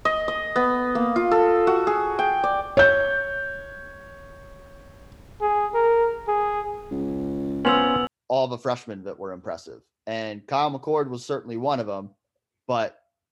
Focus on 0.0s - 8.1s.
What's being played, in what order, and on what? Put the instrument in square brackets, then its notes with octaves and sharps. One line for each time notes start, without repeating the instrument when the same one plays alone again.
[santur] D#5
D#5
B3
A#3
F4
A4
F#4
G#4
G5
D5
[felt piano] C#5 G6
[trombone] G#4
A#4
G#4
[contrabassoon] C#2
[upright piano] B3 [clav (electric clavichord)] C#4 F4 C5 [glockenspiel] E6 F7 F#7